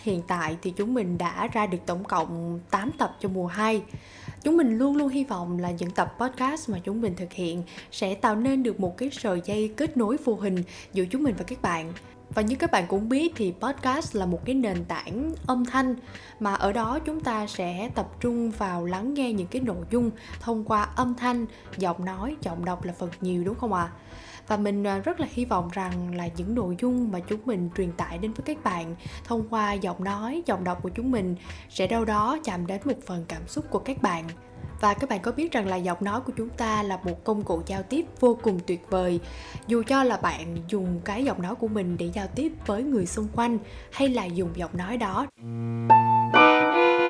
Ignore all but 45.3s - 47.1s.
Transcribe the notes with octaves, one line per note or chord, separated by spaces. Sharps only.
A#2
A5
D#4 B4 F#5 D6 E6
F4 B4